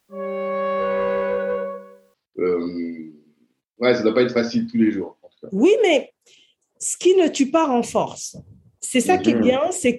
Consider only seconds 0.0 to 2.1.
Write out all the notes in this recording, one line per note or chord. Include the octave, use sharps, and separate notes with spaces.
G3 C#5
B4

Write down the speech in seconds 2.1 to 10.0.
Euh, ouais, ça doit pas être facile tous les jours. Oui, mais ce qui ne tue pas renforce. C'est ça qui est mhm. bien, c'est